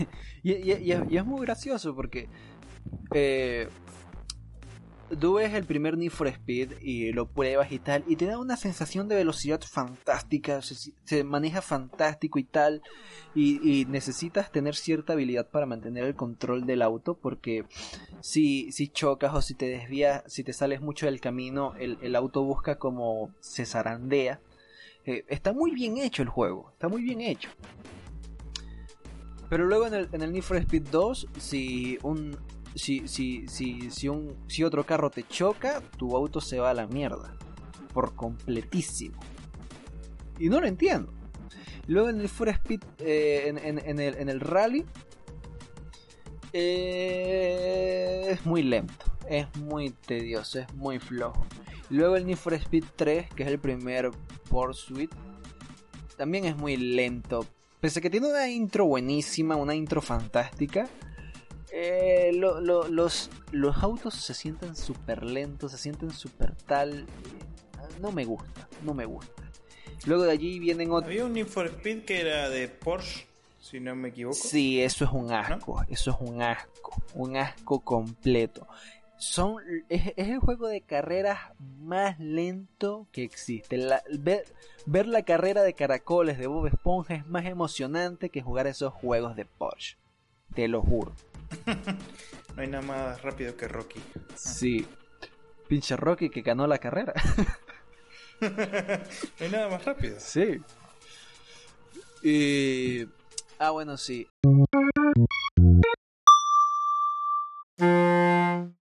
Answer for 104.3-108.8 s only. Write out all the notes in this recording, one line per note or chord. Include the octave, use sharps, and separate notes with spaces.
C#3
C#4
D4
A#2
C#6
F2
A#4
D6
F3